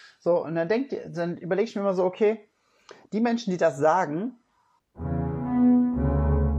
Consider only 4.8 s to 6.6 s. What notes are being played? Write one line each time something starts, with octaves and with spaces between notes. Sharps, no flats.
E2 C#3
B3
D2 C#3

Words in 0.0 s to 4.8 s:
So, und dann denkt, dann überlege ich mir immer so, okay, die Menschen, die das sagen,